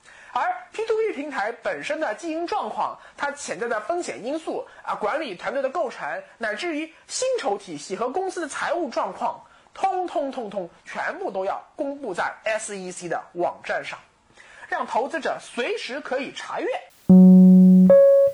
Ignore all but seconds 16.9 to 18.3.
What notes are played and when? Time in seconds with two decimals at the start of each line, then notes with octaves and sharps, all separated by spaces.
17.10 F#3
17.90 C#5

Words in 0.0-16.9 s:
而 P2P 平台本身的经营状况，它潜在的风险因素啊，管理团队的构成，乃至于薪酬体系和公司的财务状况。通通通通，全部都要公布在 SEC 的网站上，让投资者随时可以查阅。